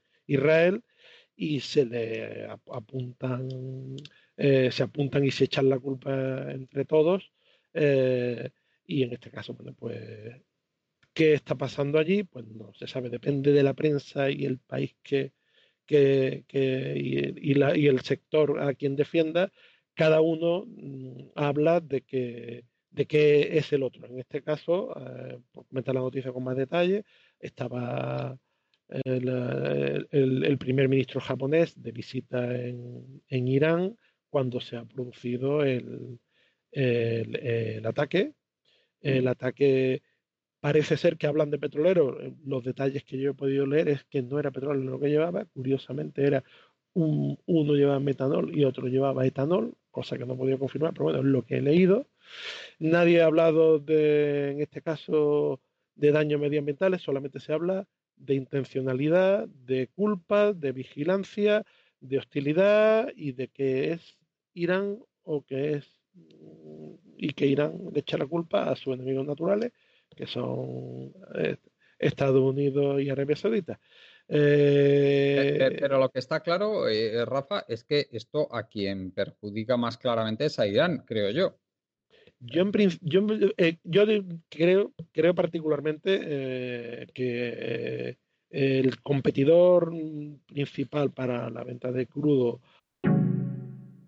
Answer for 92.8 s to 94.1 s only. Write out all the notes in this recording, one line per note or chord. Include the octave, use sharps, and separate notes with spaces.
C3 D#3 F#3 G#3 C#4 F#4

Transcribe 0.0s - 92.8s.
Israel y se le apuntan, eh, se apuntan y se echan la culpa entre todos. Eh, y en este caso, bueno, pues, ¿qué está pasando allí? Pues no se sabe, depende de la prensa y el país que, que, y, la, y, el sector a quien defienda, cada uno mm, habla de que de qué es el otro. En este caso, eh, por comentar la noticia con más detalle, estaba el, primer ministro japonés de visita en, Irán cuando se ha producido el, ataque. El ataque parece ser que hablan de petrolero. Los detalles que yo he podido leer es que no era petróleo lo que llevaba. Curiosamente era un, uno llevaba metanol y otro llevaba etanol, cosa que no podía confirmar, pero bueno, es lo que he leído. Nadie ha hablado de, en este caso, de daños medioambientales, solamente se habla de intencionalidad, de culpa, de vigilancia, de hostilidad y de que es Irán o que es y que Irán le echa la culpa a sus enemigos naturales, que son eh, Estados Unidos y Arabia Saudita. Eh, pero lo que está claro, eh, Rafa, es que esto a quien perjudica más claramente es a Irán, creo yo. Yo, yo, eh, yo creo, creo particularmente eh, que eh, el competidor principal para la venta de crudo